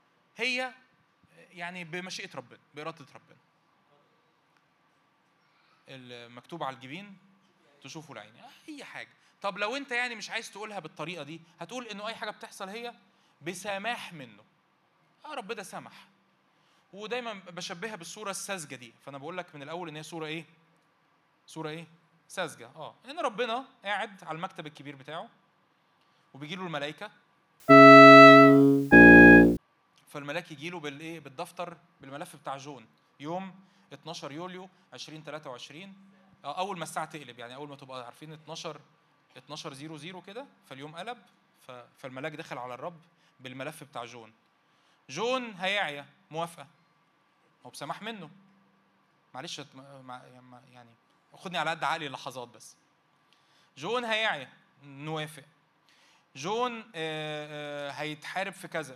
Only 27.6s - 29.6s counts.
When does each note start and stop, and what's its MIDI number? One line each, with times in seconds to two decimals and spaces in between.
27.70 28.87 49
27.70 28.58 76
28.92 29.54 34
28.92 29.38 80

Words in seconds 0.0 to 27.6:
هي يعني بمشيئة ربنا بإرادة ربنا. المكتوب على الجبين تشوفوا العين أي حاجة. طب لو أنت يعني مش عايز تقولها بالطريقة دي هتقول إنه أي حاجة بتحصل هي بسماح منه. آه ربنا سمح. ودايما بشبهها بالصورة الساذجة دي. فأنا بقول لك من الأول إن هي صورة إيه؟ صورة إيه؟ ساذجة. آه إن ربنا قاعد على المكتب الكبير بتاعه وبيجي له الملائكة.